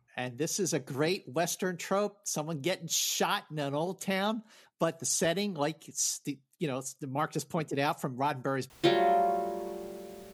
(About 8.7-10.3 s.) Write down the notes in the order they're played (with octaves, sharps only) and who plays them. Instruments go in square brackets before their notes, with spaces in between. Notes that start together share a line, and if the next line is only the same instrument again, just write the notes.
[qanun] F#3 G3 A3 F4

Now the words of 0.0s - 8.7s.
And this is a great Western trope: someone getting shot in an old town, but the setting, like it's the you know, the Marc just pointed out from Roddenberry's